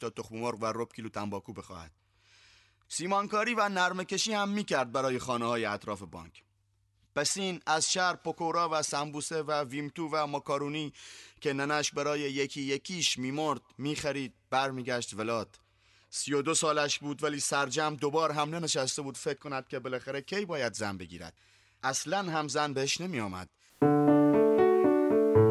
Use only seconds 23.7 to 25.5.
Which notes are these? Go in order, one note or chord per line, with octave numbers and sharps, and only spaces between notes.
D3
D4
A3
F#4
D4
A3
A2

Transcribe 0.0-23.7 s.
تا تخم مرغ و رب کیلو تنباکو بخواهد. سیمانکاری و نرمه کشی هم می‌کرد برای خانه های اطراف بانک. پسین از شهر پکورا و سمبوسه و ویمتو و ماکارونی که ننش برای یکی یکیش میمرد می‌خرید برمیگشت ولاد. سی و دو سالش بود ولی سرجم دوبار هم ننشسته بود. فکر کند که بالاخره کی باید زن بگیرد. اصلا هم زن بهش نمی آمد